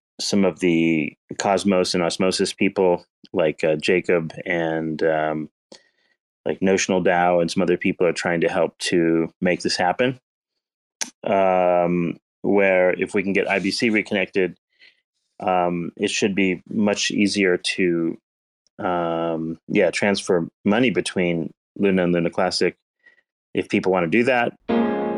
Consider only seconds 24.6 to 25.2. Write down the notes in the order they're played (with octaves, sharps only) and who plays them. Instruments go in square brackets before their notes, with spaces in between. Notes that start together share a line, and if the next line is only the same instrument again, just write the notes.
[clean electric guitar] F3 G#3 C#4 [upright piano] A#3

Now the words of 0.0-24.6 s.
some of the Cosmos and Osmosis people, like uh, Jacob and um, like Notional DAO and some other people are trying to help to make this happen. Um, where if we can get IBC reconnected, um, it should be much easier to, um, yeah, transfer money between Luna and Luna Classic if people want to do that.